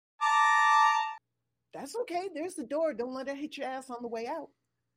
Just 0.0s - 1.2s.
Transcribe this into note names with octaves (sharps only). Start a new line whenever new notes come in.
A5 A#5 D6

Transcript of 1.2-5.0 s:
That's okay. There's the door. Don't let it hit your ass on the way out.